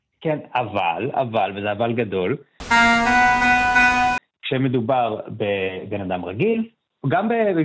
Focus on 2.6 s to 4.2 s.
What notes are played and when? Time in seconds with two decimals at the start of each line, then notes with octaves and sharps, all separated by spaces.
2.71 A#3
3.05 B3
3.41 B3
3.75 B3